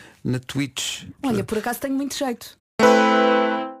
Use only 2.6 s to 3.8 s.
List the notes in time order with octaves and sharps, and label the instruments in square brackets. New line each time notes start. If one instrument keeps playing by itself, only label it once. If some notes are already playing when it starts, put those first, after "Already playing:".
[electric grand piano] A3 B4 [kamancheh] C4 E4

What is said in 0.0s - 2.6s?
Na Twitch. Olha, por acaso tenho muito jeito.